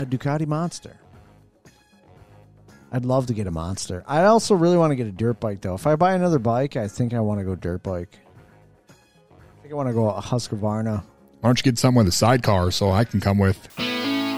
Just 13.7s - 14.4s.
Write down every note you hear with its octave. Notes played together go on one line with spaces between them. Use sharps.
A2 B3
C#4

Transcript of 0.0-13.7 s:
a Ducati Monster. I'd love to get a monster. I also really want to get a dirt bike though. If I buy another bike, I think I want to go dirt bike. I think I want to go a Husqvarna. Why don't you get some with a sidecar so I can come with?